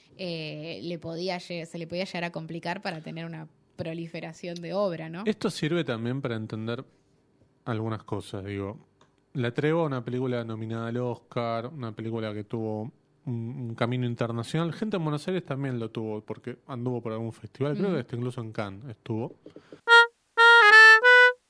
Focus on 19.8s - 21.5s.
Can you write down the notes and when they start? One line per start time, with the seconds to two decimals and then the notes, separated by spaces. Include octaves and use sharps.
19.89 A#4
20.38 A#4
20.62 G#4
20.71 A4
21.04 B4